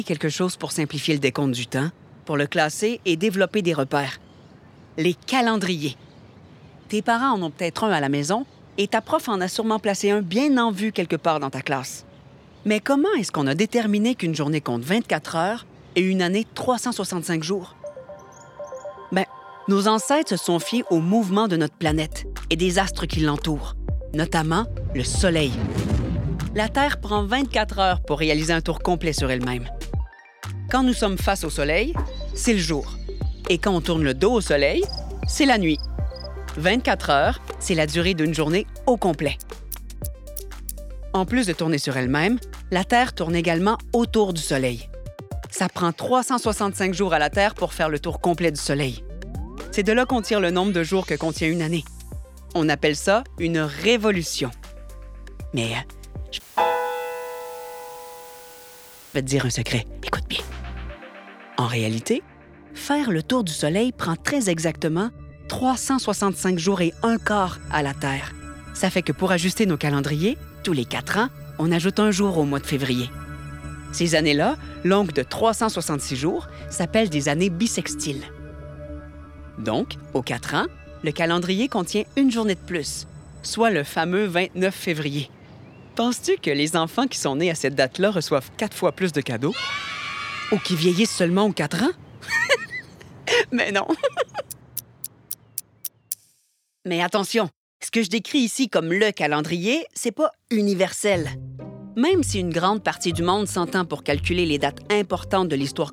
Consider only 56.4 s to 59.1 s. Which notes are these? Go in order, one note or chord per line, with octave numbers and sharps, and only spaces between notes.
B4 E5 G#5 A5 B5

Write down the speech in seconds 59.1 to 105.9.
vais te dire un secret, écoute bien. En réalité, faire le tour du Soleil prend très exactement 365 jours et un quart à la Terre. Ça fait que pour ajuster nos calendriers, tous les quatre ans, on ajoute un jour au mois de février. Ces années-là, longues de 366 jours, s'appellent des années bissextiles. Donc, aux quatre ans, le calendrier contient une journée de plus, soit le fameux 29 février. Penses-tu que les enfants qui sont nés à cette date-là reçoivent quatre fois plus de cadeaux? Ou qui vieillissent seulement aux quatre ans? Mais non! Mais attention, ce que je décris ici comme le calendrier, c'est pas universel. Même si une grande partie du monde s'entend pour calculer les dates importantes de l'histoire